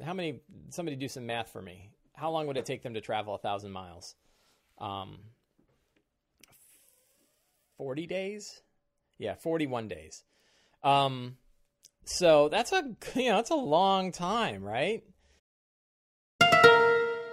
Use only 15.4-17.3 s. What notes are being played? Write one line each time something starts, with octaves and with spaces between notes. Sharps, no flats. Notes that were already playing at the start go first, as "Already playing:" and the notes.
F5
E5
A#4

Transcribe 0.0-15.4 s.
How many? Somebody do some math for me. How long would it take them to travel a thousand miles? Um, 40 days. Yeah, 41 days. Um, so that's a you know that's a long time, right?